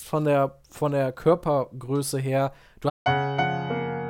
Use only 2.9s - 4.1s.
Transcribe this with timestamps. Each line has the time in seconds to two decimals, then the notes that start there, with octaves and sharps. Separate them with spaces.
3.06 C#3 F#5
3.38 F3 F#5
3.70 A#3